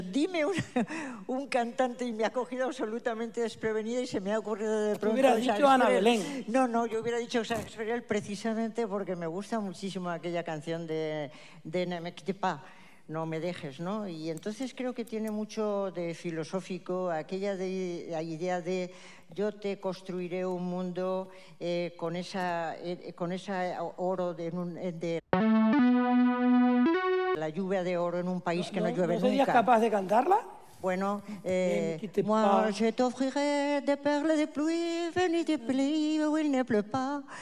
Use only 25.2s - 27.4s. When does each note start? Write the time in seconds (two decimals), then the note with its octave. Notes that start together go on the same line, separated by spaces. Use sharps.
25.33 F#3
25.40 A3
25.73 D4
25.79 B3
26.86 E4
26.94 F#4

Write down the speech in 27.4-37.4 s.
la lluvia de oro en un país que no, no llueve ¿no serías nunca. capaz de cantarla? Bueno, eh, moi pas. je t'offrirai des perles de pluie venues du pays où il ne pleut pas.